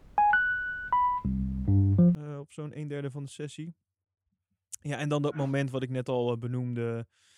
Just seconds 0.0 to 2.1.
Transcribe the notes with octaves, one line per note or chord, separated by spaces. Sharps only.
G#5
F#6
B5
C2
G2
F3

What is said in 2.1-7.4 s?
op zo'n een derde van de sessie. Ja, en dan dat moment wat ik net al benoemde